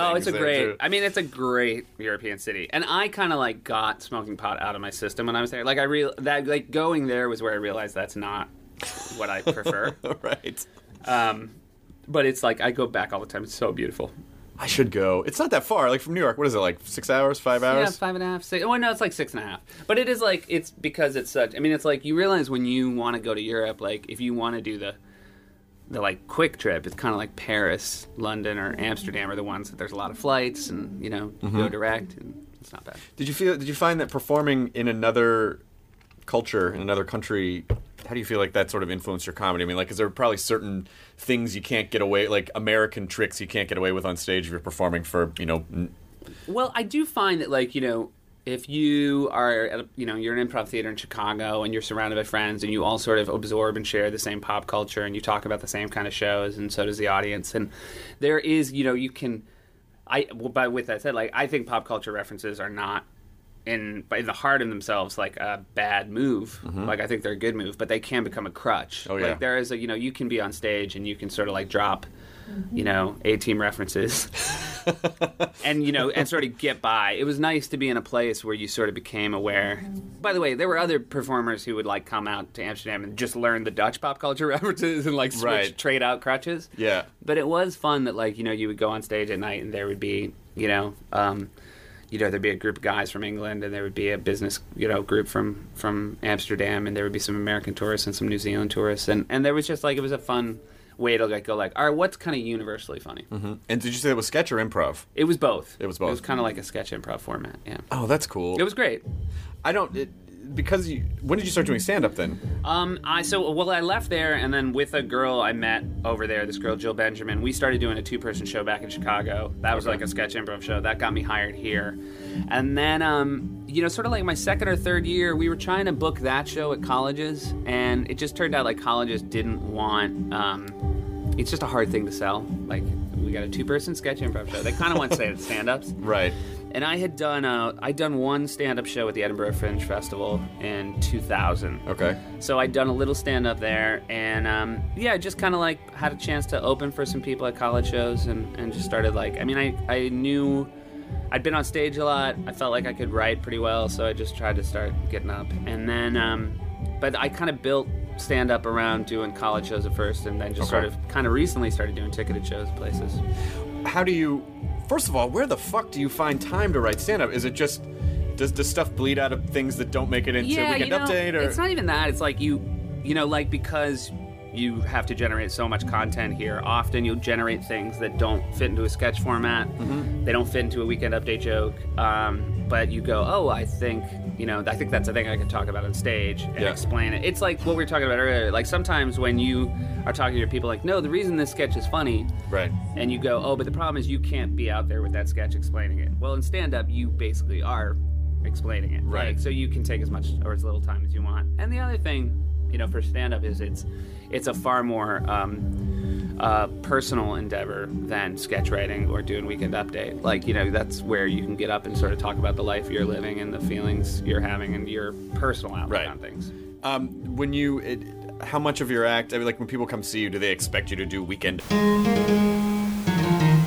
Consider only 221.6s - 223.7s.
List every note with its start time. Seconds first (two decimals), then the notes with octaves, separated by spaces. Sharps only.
221.70 G#3
222.05 A#3
222.16 G#3
222.28 G#3
223.07 F#3
223.18 D#3
223.23 F3
223.40 D#3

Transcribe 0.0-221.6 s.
Oh, it's a great. too. I mean, it's a great European city, and I kind of like got smoking pot out of my system when I was there. Like I real that like going there was where I realized that's not what I prefer. right. um, but it's like I go back all the time. It's so beautiful. I should go. It's not that far. Like from New York, what is it? Like six hours, five hours? Yeah, five and a half, six. Well, no, it's like six and a half. But it is like it's because it's such. I mean, it's like you realize when you want to go to Europe, like if you want to do the the like quick trip, it's kind of like Paris, London, or Amsterdam are the ones that there's a lot of flights and you know you go mm-hmm. direct and it's not bad. Did you feel? Did you find that performing in another culture in another country? How do you feel like that sort of influenced your comedy? I mean, like, is there probably certain things you can't get away, like American tricks you can't get away with on stage if you're performing for, you know, n- Well, I do find that like you know if you are a, you know you're an improv theater in Chicago and you're surrounded by friends and you all sort of absorb and share the same pop culture and you talk about the same kind of shows and so does the audience and there is you know you can I well, but with that said like I think pop culture references are not in in the heart of themselves like a bad move like I think they're a good move but they can become a crutch Mm-hmm. Oh, yeah. like there is a you know you can be on stage and you can sort of like drop you know a team references and you know and sort of get by it was nice to be in a place where you sort of became aware by the way there were other performers who would like come out to amsterdam and just learn the dutch pop culture references and like switch Right. trade out crutches yeah. but it was fun that like you know you would go on stage at night and there would be you know um, you know there'd be a group of guys from England and there would be a business you know group from from Amsterdam and there would be some American tourists and some New Zealand tourists and and there was just like it was a fun way to like go like all right what's kind of universally funny mm-hmm. And did you say it was sketch or improv? it was both It was both. it was kind of like a sketch improv format yeah Oh, that's cool. it was great I don't. It, because you, when did you start doing stand up then? Um, I so well, I left there, and then with a girl I met over there, this girl Jill Benjamin, we started doing a two-person show back in Chicago. That was like a sketch improv show that got me hired here, and then um, you know, sort of like my second or third year, we were trying to book that show at colleges, and it just turned out like colleges didn't want. Um, it's just a hard thing to sell. Like we got a two-person sketch improv show. They kind of want to say stand-ups. Right. And I had done uh, I'd done one stand-up show at the Edinburgh Fringe Festival in 2000. Okay. So I'd done a little stand-up there, and um, yeah, just kind of like had a chance to open for some people at college shows, and, and just started like I mean I I knew I'd been on stage a lot. I felt like I could write pretty well, so I just tried to start getting up, and then um, but I kind of built stand up around doing college shows at first, and then just Okay. sort of kind of recently started doing ticketed shows places. How do you? First of all, where the fuck do you find time to write stand up? Is it just does does stuff bleed out of things that don't make it into weekend you know, update or it's not even that. It's like you, you know, like because you have to generate so much content here. Often you'll generate things that don't fit into a sketch format. Mm-hmm. They don't fit into a weekend update joke. Um, but you go, oh, I think you know, I think that's a thing I could talk about on stage and Yeah. explain it. It's like what we were talking about earlier. Like sometimes when you are talking to people, like, no, the reason this sketch is funny right? and you go, oh, but the problem is you can't be out there with that sketch explaining it. Well, in stand up, you basically are explaining it. Right. Like, so you can take as much or as little time as you want. And the other thing, you know, for stand up is it's it's a far more um, uh, personal endeavor than sketch writing or doing weekend update. Like, you know, that's where you can get up and sort of talk about the life you're living and the feelings you're having and your personal outlook Right. on things. Um, when you, it, how much of your act? I mean, like when people come see you, do they expect you to do weekend